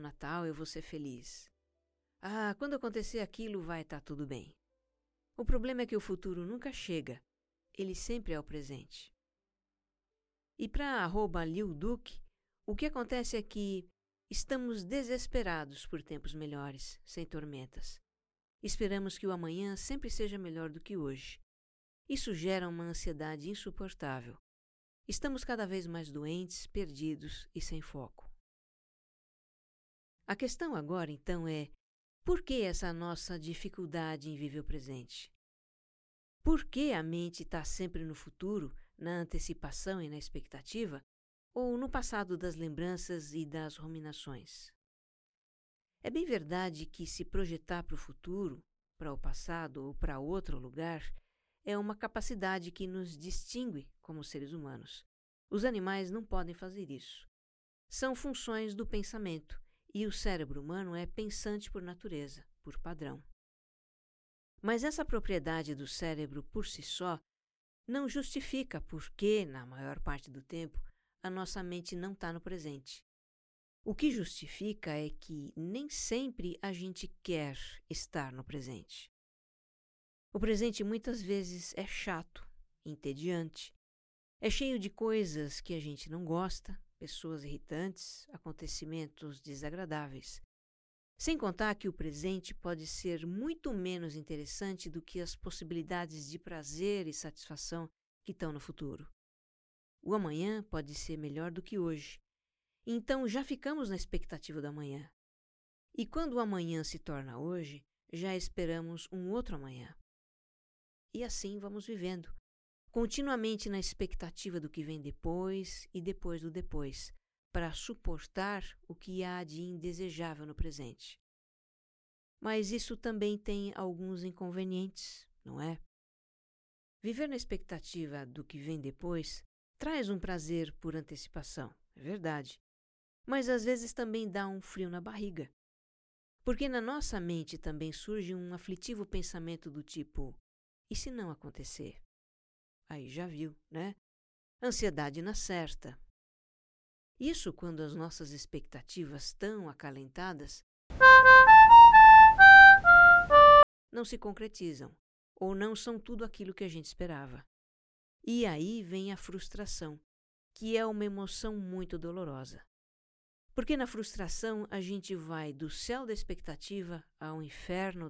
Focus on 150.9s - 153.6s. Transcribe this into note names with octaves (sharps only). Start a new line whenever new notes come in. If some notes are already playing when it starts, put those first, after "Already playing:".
C5
C5
A5
A#5
A5
G5
F5
D5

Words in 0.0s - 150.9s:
o Natal eu vou ser feliz. Ah, quando acontecer aquilo vai estar tá tudo bem. O problema é que o futuro nunca chega, ele sempre é o presente. E para arroba Liu Duque, o que acontece é que estamos desesperados por tempos melhores, sem tormentas. Esperamos que o amanhã sempre seja melhor do que hoje. Isso gera uma ansiedade insuportável. Estamos cada vez mais doentes, perdidos e sem foco. A questão agora, então, é: por que essa nossa dificuldade em viver o presente? Por que a mente está sempre no futuro, na antecipação e na expectativa, ou no passado das lembranças e das ruminações? É bem verdade que se projetar para o futuro, para o passado ou para outro lugar, é uma capacidade que nos distingue como seres humanos. Os animais não podem fazer isso. São funções do pensamento, e o cérebro humano é pensante por natureza, por padrão. Mas essa propriedade do cérebro por si só não justifica por que, na maior parte do tempo, a nossa mente não está no presente. O que justifica é que nem sempre a gente quer estar no presente. O presente muitas vezes é chato, entediante, é cheio de coisas que a gente não gosta, pessoas irritantes, acontecimentos desagradáveis. Sem contar que o presente pode ser muito menos interessante do que as possibilidades de prazer e satisfação que estão no futuro. O amanhã pode ser melhor do que hoje, então já ficamos na expectativa do amanhã. E quando o amanhã se torna hoje, já esperamos um outro amanhã. E assim vamos vivendo, continuamente na expectativa do que vem depois e depois do depois, para suportar o que há de indesejável no presente. Mas isso também tem alguns inconvenientes, não é? Viver na expectativa do que vem depois traz um prazer por antecipação, é verdade mas às vezes também dá um frio na barriga. Porque na nossa mente também surge um aflitivo pensamento do tipo: e se não acontecer? Aí já viu, né? Ansiedade na certa. Isso quando as nossas expectativas tão acalentadas